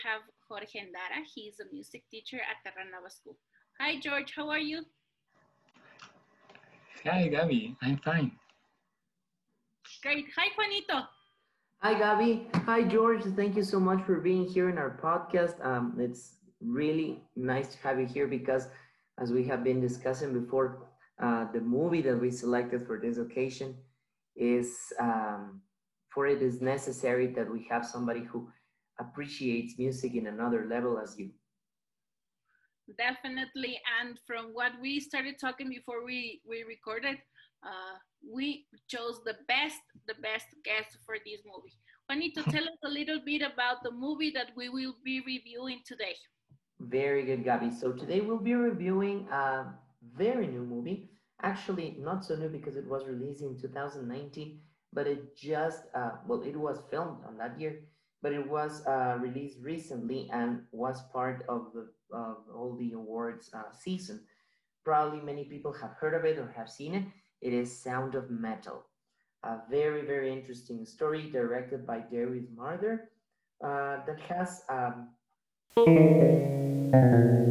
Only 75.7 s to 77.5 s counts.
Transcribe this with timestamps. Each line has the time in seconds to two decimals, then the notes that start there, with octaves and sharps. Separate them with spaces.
75.77 A#3
75.86 E3
75.96 D#3
76.05 D3
76.21 C#3
76.93 C3
77.02 B2
77.12 A#2